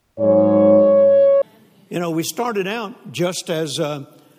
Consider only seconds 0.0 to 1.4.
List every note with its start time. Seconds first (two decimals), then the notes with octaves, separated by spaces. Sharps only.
0.18 G#2 F#3 C#5